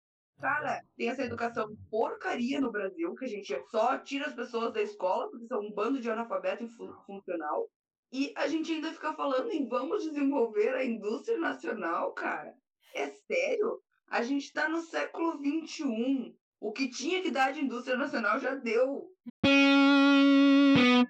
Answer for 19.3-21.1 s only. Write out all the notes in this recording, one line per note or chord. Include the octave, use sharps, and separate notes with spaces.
C#4
B3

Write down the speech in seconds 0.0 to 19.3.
Cara, tem essa educação porcaria no Brasil, que a gente só tira as pessoas da escola, porque são um bando de analfabeto funcional. E a gente ainda fica falando em vamos desenvolver a indústria nacional, cara. É sério? A gente está no século XXI. O que tinha que dar de indústria nacional já deu.